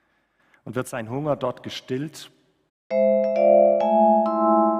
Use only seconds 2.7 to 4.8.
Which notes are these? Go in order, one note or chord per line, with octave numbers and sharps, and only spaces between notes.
G#3 C5 E5
E5
F4 D5 F5
A3 E5 G#5
E4 C6 E6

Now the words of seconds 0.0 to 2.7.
Und wird sein Hunger dort gestillt,